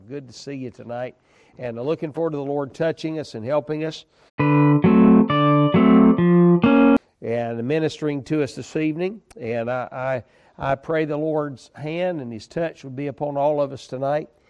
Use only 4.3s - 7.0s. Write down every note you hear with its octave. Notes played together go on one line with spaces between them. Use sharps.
D3 B4
F#3 A3 C4
D3 D5
F#3 A3 C4
F3
A#3 C#4